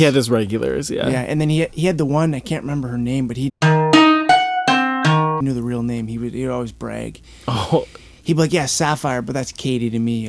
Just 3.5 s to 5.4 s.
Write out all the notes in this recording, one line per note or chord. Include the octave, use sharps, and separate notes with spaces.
D#3
D#4
F#5
C4
D#3